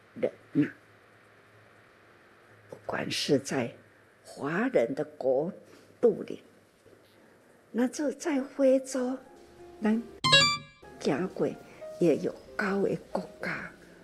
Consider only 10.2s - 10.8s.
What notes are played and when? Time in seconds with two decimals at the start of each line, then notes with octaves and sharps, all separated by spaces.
10.24 C6
10.32 C#5
10.41 D6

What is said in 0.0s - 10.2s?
人呐。不管是在华人的国度里，那就在非洲，咱